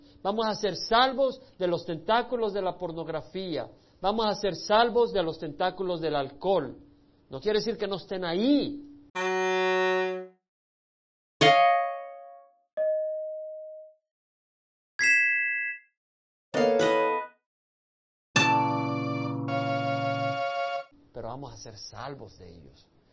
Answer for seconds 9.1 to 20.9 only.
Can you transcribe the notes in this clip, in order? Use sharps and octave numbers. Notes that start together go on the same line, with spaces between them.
F#3
C#5 D#5 F5
D#5
G#6 B6 C7 E7
A#3 B3 A4 C#5 D#5 F5
E3 B3 B4 D#5
A#2 C#3 E3 D5 A5
C#5 F5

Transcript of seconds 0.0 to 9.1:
Vamos a ser salvos de los tentáculos de la pornografía. Vamos a ser salvos de los tentáculos del alcohol. No quiere decir que no estén ahí,